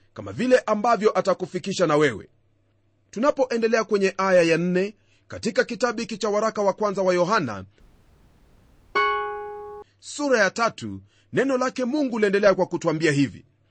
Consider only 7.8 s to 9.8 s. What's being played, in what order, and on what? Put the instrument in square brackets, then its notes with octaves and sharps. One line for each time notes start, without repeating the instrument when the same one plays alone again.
[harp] G#4 C#6 F#6